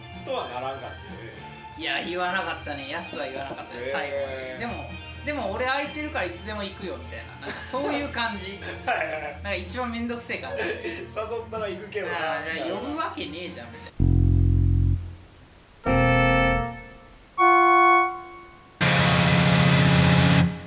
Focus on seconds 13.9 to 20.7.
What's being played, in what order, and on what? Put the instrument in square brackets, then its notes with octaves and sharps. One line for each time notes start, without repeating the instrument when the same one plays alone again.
[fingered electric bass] F1
[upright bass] E1 [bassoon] A#3 [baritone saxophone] C4 [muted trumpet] A4
[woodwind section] F4 F#5 C#6
[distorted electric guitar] F2 C#3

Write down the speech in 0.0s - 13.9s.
とはならんかったよねいや言わなかったね。やつは言わなかったね。最後まで。でもでも俺空いてるからいつでも行くよみたいな。なんかそういう感じ。なんか一番面倒くせえ感じ。誘ったら行くけどな。呼ぶわけねえじゃん。み